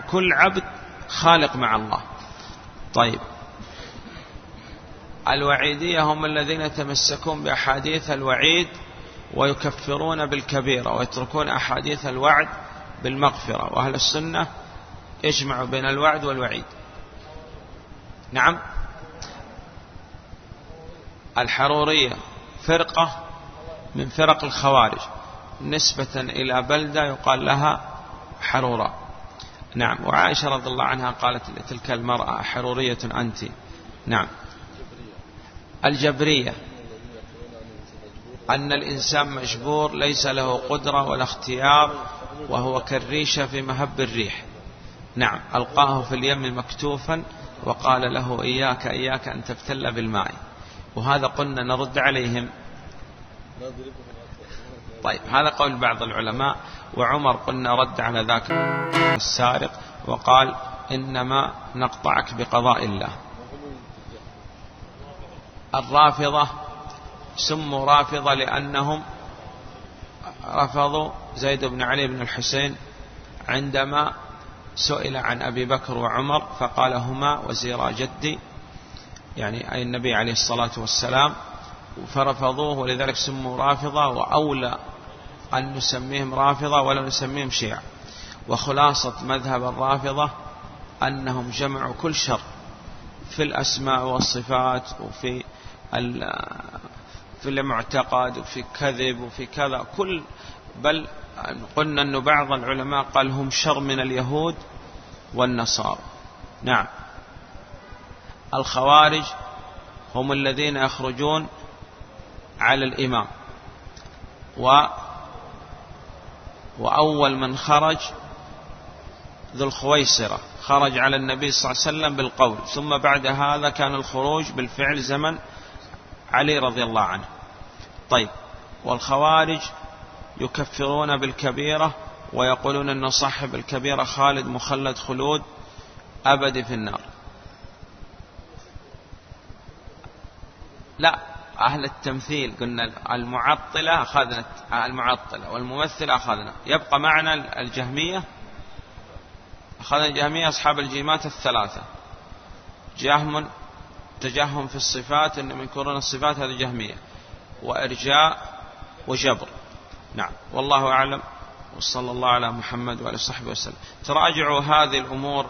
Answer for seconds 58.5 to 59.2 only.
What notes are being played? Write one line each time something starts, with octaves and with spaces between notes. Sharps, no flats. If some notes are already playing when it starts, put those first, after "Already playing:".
Already playing: C#3 E3
C#3 E3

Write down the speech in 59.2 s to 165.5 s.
السارق وقال إنما نقطعك بقضاء الله. الرافضة سموا رافضة لأنهم رفضوا زيد بن علي بن الحسين عندما سئل عن أبي بكر وعمر فقال هما وزيرا جدي يعني أي النبي عليه الصلاة والسلام فرفضوه ولذلك سموا رافضة وأولى أن نسميهم رافضة ولا نسميهم شيعة. وخلاصة مذهب الرافضة أنهم جمعوا كل شر في الأسماء والصفات وفي في المعتقد وفي كذب وفي كذا كل بل قلنا أن بعض العلماء قال هم شر من اليهود والنصارى. نعم. الخوارج هم الذين يخرجون على الإمام. و وأول من خرج ذو الخويصرة خرج على النبي صلى الله عليه وسلم بالقول. ثم بعد هذا كان الخروج بالفعل زمن علي رضي الله عنه. طيب. والخوارج يكفرون بالكبيرة ويقولون أن صاحب الكبيرة خالد مخلد خلود أبدي في النار. لا. أهل التمثيل قلنا المعطلة أخذنا المعطلة والممثلة أخذنا. يبقى معنا الجهمية. أخذنا الجهمية أصحاب الجيمات الثلاثة. جهم تجهم في الصفات إنهم ينكرون الصفات هذه جهمية. وإرجاء وجبر. نعم. والله أعلم. وصلى الله على محمد وعلى صحبه وسلم. تراجعوا هذه الأمور